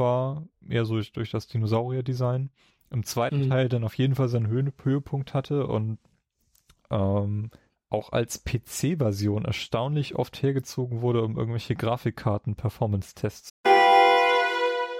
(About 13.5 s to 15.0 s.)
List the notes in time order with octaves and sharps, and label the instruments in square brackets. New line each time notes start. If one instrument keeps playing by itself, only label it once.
[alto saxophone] F4 [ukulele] G4 [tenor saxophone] B4